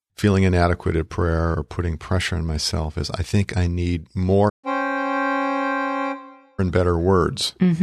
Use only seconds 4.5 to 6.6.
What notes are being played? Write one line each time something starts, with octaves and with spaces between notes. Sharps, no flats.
C#4 C5 G5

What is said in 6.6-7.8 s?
and better words mm-hmm.